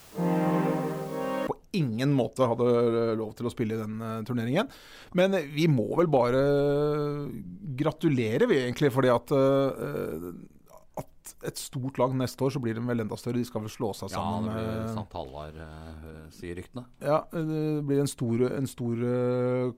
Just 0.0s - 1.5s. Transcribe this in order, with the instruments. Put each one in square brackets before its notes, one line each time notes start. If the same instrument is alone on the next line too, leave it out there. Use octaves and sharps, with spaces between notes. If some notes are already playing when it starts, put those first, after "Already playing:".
[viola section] D#3 G3 C4 [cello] F3
[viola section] G3 C4 D#4 A#4 C#5